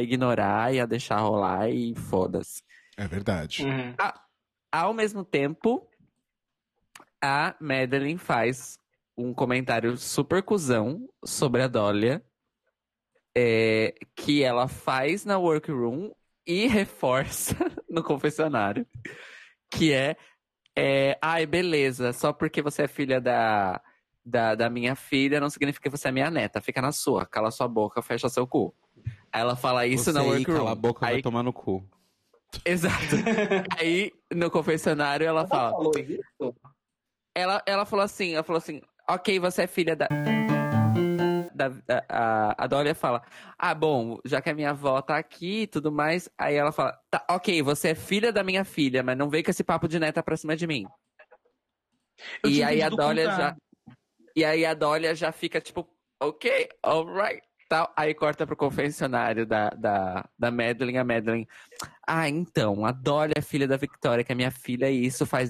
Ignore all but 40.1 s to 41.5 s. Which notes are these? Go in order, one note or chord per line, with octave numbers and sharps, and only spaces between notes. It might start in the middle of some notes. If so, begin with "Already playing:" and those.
Already playing: D3
A3
D3
A2
F3
F3